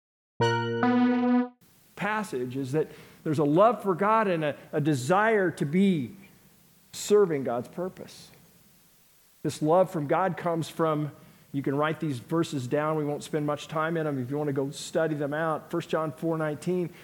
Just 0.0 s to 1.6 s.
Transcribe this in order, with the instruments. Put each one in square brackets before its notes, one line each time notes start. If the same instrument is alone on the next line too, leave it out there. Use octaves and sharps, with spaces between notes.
[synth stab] A#2 A#4 F#6
[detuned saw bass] B3